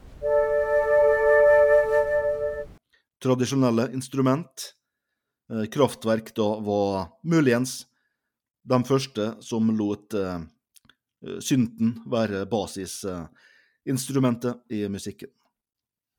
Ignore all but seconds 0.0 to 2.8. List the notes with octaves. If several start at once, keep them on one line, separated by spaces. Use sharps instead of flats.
A4 D5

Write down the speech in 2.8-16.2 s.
tradisjonelle instrument. Kraftverk da var muligens de første som lot uh, synten være basisinstrumentet i musikken.